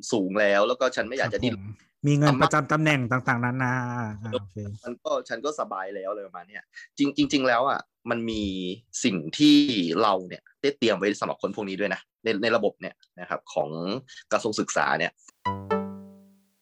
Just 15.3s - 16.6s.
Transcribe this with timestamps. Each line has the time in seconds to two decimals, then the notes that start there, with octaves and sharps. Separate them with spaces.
15.45 G2 B5
15.71 G3 A4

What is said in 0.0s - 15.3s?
สูงแล้ว แล้วก็ฉันไม่อยากจะดิ้นครับผมมีเงินประจำตำแหน่งต่างๆนานาอ่าโอเคมันก็ฉันก็สบายแล้วเลยประมาณเนี้ยจริงจริง ๆ แล้วอะมันมีสิ่งที่เราเนี่ยได้เตรียมไว้สำหรับคนพวกนี้ด้วยนะในในระบบเนี่ยนะครับของกระทรวงศึกษาเนี่ย